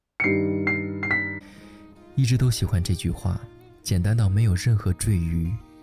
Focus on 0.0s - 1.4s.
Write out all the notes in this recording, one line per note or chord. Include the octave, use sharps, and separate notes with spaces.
C#7
G2 D#3 G3 C7
C7
C7
B6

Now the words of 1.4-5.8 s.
一直都喜欢这句话，简单到没有任何赘余，